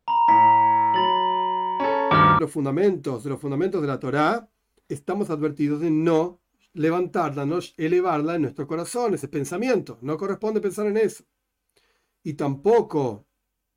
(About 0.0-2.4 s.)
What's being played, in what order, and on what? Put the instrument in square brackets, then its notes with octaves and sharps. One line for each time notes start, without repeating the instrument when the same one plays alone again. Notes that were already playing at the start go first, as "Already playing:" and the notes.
[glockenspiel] A#5 B5
[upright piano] A2 [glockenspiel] A#5 B6
[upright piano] F#3 [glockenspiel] B5 A6 F#7
[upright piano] C#4 A4
[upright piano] D2 G2 D#3 [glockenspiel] D6 F6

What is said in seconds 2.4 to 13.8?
los fundamentos, de los fundamentos de la Torá, estamos advertidos de no levantarla, no elevarla en nuestro corazón, ese pensamiento. No corresponde pensar en eso. Y tampoco